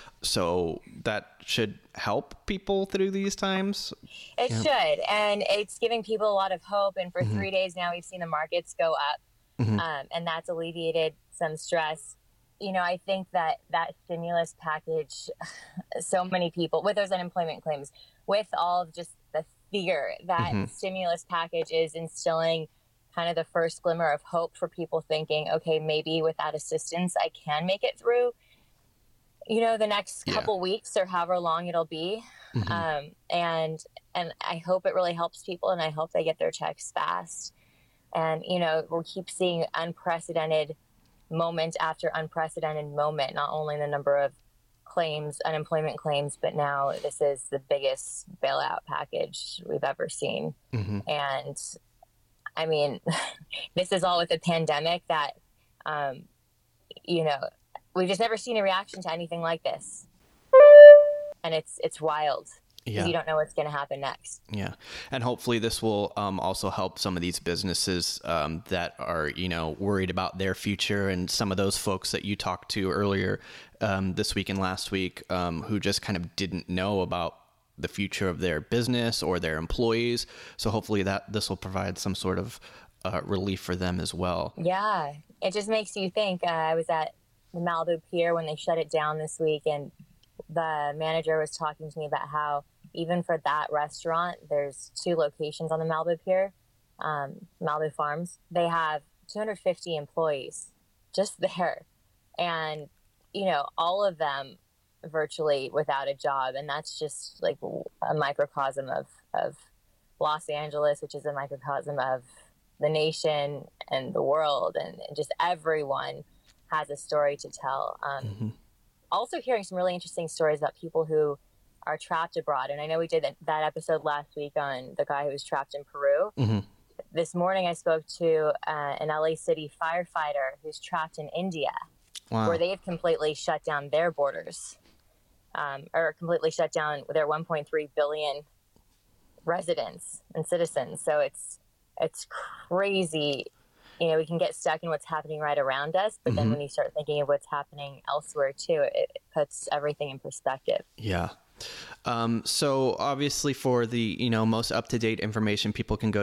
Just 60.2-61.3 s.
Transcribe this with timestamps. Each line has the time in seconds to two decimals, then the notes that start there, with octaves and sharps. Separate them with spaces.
60.53 C5
60.60 D5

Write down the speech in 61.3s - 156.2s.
And it's, it's wild yeah. you don't know what's going to happen next. Yeah, and hopefully this will um, also help some of these businesses um, that are you know worried about their future, and some of those folks that you talked to earlier um, this week and last week um, who just kind of didn't know about the future of their business or their employees. So hopefully that this will provide some sort of uh, relief for them as well. Yeah, it just makes you think. Uh, I was at the Malibu Pier when they shut it down this week, and the manager was talking to me about how even for that restaurant, there's two locations on the Malibu Pier, um, Malibu Farms. They have 250 employees just there. And, you know, all of them virtually without a job. And that's just like a microcosm of, of Los Angeles, which is a microcosm of the nation and the world. And just everyone has a story to tell. Um, mm-hmm. Also, hearing some really interesting stories about people who are trapped abroad. And I know we did that episode last week on the guy who was trapped in Peru. Mm-hmm. This morning, I spoke to uh, an LA City firefighter who's trapped in India, wow. where they've completely shut down their borders, um, or completely shut down their 1.3 billion residents and citizens. So it's it's crazy. You know, we can get stuck in what's happening right around us, but mm-hmm. then when you start thinking of what's happening elsewhere too, it, it puts everything in perspective. Yeah, um, so obviously for the you know most up to date information, people can go